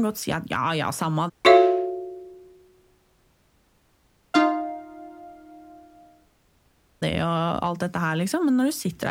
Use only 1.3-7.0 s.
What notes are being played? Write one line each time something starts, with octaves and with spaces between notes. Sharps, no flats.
F4 F#4 A4 C#5 E5 F5
D#4 F4 F5